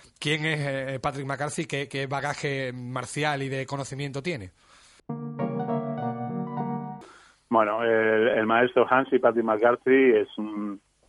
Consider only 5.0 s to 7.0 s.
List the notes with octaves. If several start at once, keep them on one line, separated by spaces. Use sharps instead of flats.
D3 A#3
C#3 E3 G3 A#3 A#4 C#5
F#5
D3 A#3 C#5 E5
B2 A#3 D5 F#5
D3 F#3 A#3
B5
D3 G3 A#3 F#5 A#5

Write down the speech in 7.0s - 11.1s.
Bueno, el, el maestro Hansi Patrick McCarthy es un,